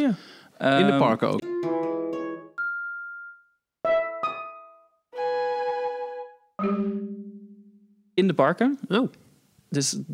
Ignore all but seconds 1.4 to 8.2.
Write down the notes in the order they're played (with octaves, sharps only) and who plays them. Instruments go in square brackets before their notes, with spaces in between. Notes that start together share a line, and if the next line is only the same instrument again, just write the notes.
[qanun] F4
E3
G#3
C#5
[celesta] F6
[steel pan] E5
D#6
[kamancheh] B4 G#5
[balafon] G3 G#3 G4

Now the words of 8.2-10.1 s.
In de parken. Oh, Dus